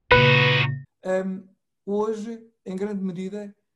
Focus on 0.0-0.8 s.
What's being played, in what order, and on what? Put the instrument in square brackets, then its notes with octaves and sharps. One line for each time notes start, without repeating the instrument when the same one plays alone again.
[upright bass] A#2 C#3 [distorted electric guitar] D#4 F#4 [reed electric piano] B4